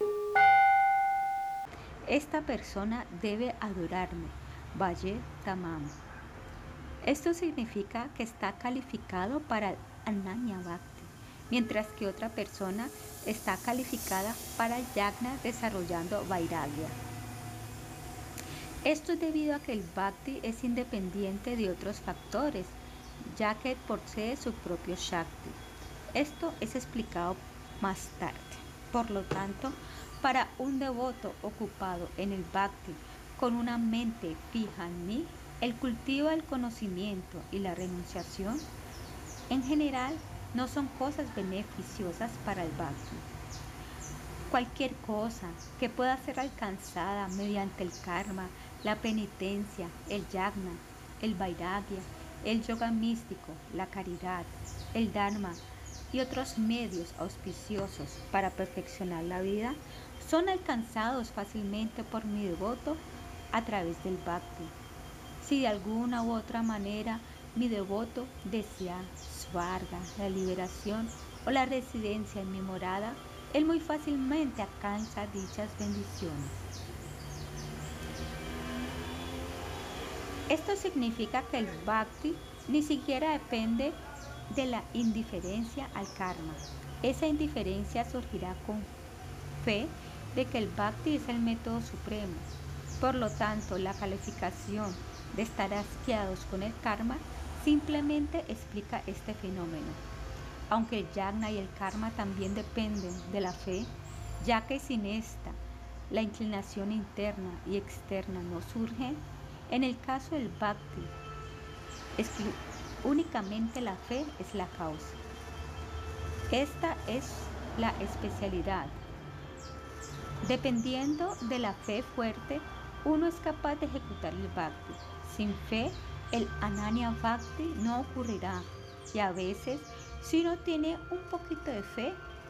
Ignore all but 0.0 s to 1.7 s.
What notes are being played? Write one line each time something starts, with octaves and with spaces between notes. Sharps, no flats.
G#4
G5 F#6 C7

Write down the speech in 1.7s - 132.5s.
Esta persona debe adorarme. Valle Tamam. Esto significa que está calificado para Ananya Bhakti, mientras que otra persona está calificada para el Yagna desarrollando Vairagya. Esto es debido a que el Bhakti es independiente de otros factores, ya que posee su propio Shakti. Esto es explicado más tarde. Por lo tanto, para un devoto ocupado en el Bhakti con una mente fija en mí, el cultivo del conocimiento y la renunciación en general no son cosas beneficiosas para el bhakti. Cualquier cosa que pueda ser alcanzada mediante el karma, la penitencia, el yagna, el vairagya, el yoga místico, la caridad, el dharma y otros medios auspiciosos para perfeccionar la vida son alcanzados fácilmente por mi devoto a través del bhakti. Si de alguna u otra manera mi devoto desea svarga, la liberación o la residencia en mi morada, él muy fácilmente alcanza dichas bendiciones. Esto significa que el bhakti ni siquiera depende de la indiferencia al karma. Esa indiferencia surgirá con fe de que el bhakti es el método supremo. Por lo tanto, la calificación de estar asqueados con el karma simplemente explica este fenómeno. Aunque el yagna y el karma también dependen de la fe, ya que sin esta la inclinación interna y externa no surge, en el caso del bhakti, únicamente la fe es la causa. Esta es la especialidad. Dependiendo de la fe fuerte, uno es capaz de ejecutar el bhakti. Sin fe, el ananya bhakti no ocurrirá y a veces, si uno tiene un poquito de fe,